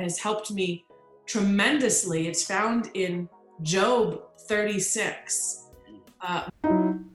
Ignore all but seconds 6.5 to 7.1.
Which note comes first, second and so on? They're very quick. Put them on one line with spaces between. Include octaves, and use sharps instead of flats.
D#4 E4 F#3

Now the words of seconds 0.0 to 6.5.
has helped me tremendously. It's found in Job 36, uh,